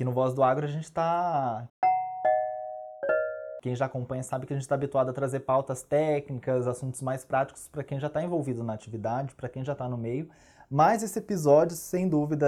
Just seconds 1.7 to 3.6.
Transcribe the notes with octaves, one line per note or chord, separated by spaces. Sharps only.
F#5 A#5
D#5 F#5
C#5
B4 D#5